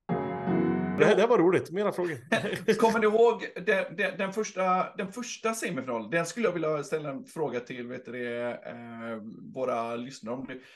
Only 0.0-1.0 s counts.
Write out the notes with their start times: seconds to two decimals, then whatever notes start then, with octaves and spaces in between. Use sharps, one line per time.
0.09 F#2 C#3 F#3 A#3 G#4
0.47 F#2 E3 B3 F#4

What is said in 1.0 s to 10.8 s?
Det det var roligt. Mera frågor. Kommer ni ihåg den, den, den, första, den första semifinalen? Den skulle jag vilja ställa en fråga till vet du, eh, våra lyssnare.